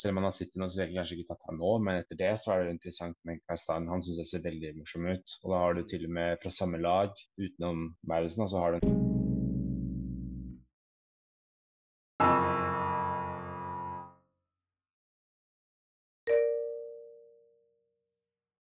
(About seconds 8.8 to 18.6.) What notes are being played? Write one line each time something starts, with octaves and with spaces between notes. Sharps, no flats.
B1 C3 G#3
F#1 F2 G#5 E6
A#4 D5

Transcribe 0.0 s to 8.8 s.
Selv om han har sittet nå, så vil jeg kanskje ikke tatt han nå, men etter det så er det interessant med Kastan. Han syns jeg ser veldig morsom ut. Og da har du til og med fra samme lag, utenom Madison, så har du